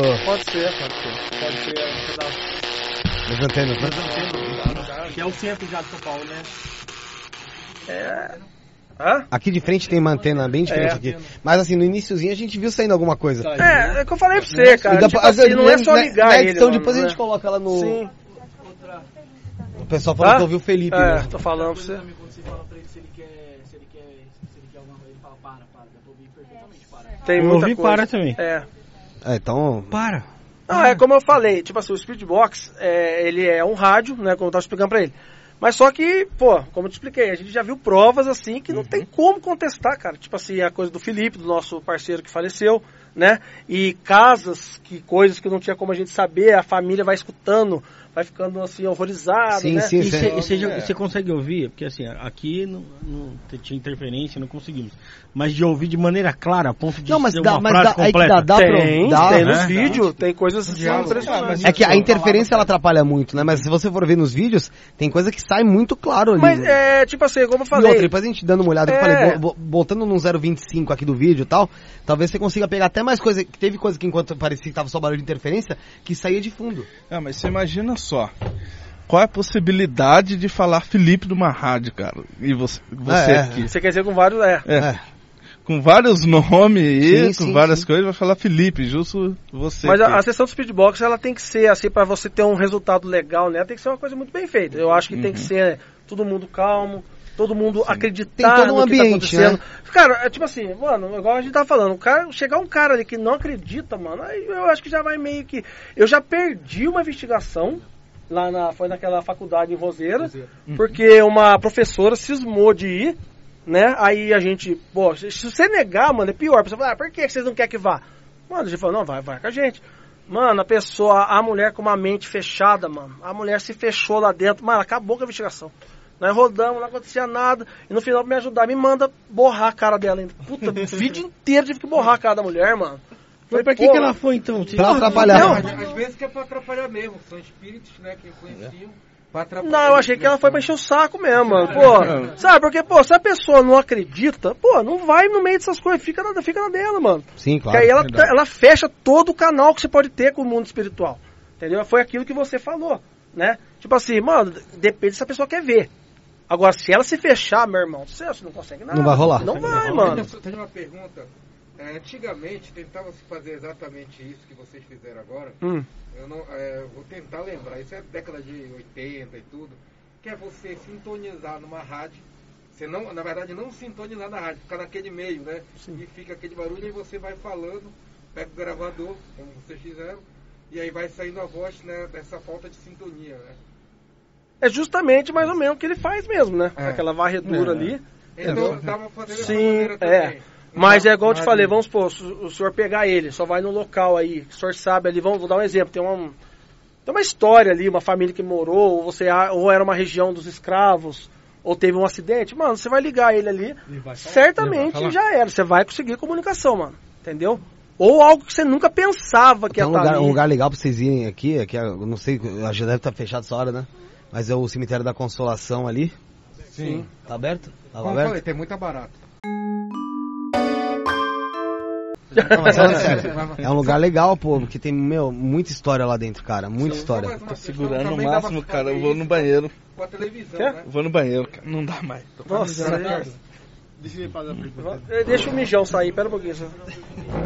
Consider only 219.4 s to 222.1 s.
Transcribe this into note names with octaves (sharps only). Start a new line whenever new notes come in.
G#3 G#4
B3 D4
B3 C#4 D4 A4 C#5
C6 D6 G6
E4 A4 E5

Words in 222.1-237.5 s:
Não, mas falando sério, é um lugar legal, pô, porque tem, meu, muita história lá dentro, cara, muita história. Tô segurando dá máximo, cara. Eu vou no banheiro. Com a televisão, Quer? né? Eu vou no banheiro, cara. Não dá mais. Tô Nossa, precisando. né? Deixa eu fazer a pergunta. Eh, Deixa o mijão sair, pera um pouquinho só.